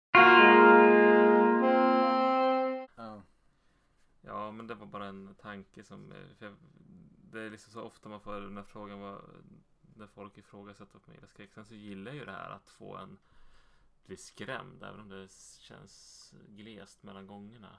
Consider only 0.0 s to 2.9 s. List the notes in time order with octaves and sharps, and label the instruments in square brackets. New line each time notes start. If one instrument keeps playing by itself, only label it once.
[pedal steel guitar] A#3 F4 [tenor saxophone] F#4
[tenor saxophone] G#3
C4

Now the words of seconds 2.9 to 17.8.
Ja. Ja men det var bara en tanke som eh, jag, Det är liksom så ofta man får den här frågan vad, När folk ifrågasätter varför man gillar skräck. Sen så gillar jag ju det här att få en Bli skrämd även om det känns glest mellan gångerna.